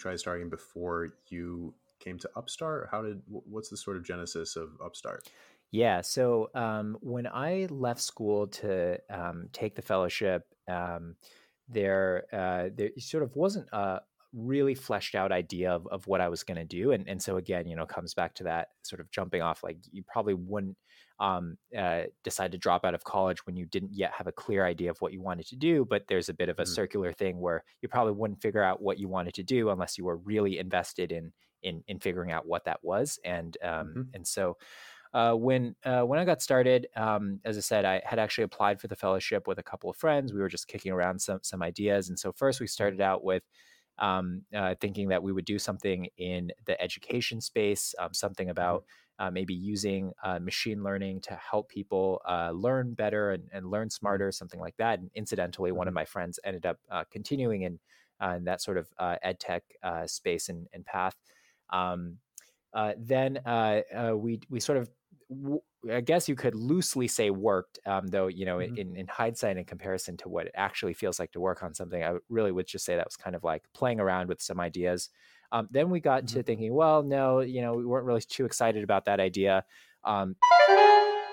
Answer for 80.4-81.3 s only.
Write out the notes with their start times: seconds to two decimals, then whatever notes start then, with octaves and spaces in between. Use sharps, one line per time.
80.42 B5
80.51 F5
80.59 D5
80.68 G4
80.76 G#4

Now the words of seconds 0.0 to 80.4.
tried starting before you came to Upstart? How did? What's the sort of genesis of Upstart? Yeah. So um, when I left school to um, take the fellowship, um, there uh, there sort of wasn't a really fleshed out idea of, of what I was going to do. And, and so again, you know, comes back to that sort of jumping off, like you probably wouldn't um, uh, decide to drop out of college when you didn't yet have a clear idea of what you wanted to do. But there's a bit of a mm-hmm. circular thing where you probably wouldn't figure out what you wanted to do unless you were really invested in, in, in figuring out what that was. And, um, mm-hmm. and so, uh, when uh, when I got started, um, as I said, I had actually applied for the fellowship with a couple of friends. We were just kicking around some some ideas, and so first we started out with um, uh, thinking that we would do something in the education space, um, something mm-hmm. about uh, maybe using uh, machine learning to help people uh, learn better and, and, learn mm-hmm. smarter, something like that. And incidentally, one of mm-hmm. my friends ended up continuing in, in that sort of ed tech space and, and path. Um, then we we sort of I guess you could loosely say worked, um, though you know, mm-hmm. in, in hindsight, in comparison to what it actually feels like to work on something, I really would just say that was kind of like playing around with some ideas. Um, then we got mm-hmm. to thinking, well, no, you know, we weren't really too excited about that idea. Um,